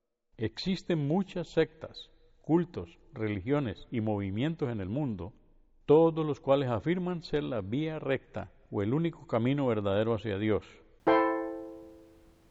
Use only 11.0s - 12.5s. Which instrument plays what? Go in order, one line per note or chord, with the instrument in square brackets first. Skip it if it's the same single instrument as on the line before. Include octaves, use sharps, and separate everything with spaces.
[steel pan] E4 A4 C5 G5 C6